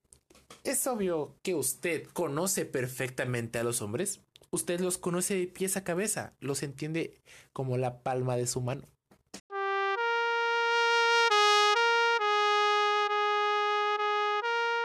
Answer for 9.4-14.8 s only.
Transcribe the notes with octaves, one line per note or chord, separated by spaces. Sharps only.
G4
A#4
G#4
A#4
G#4
G#4
G#4
A#4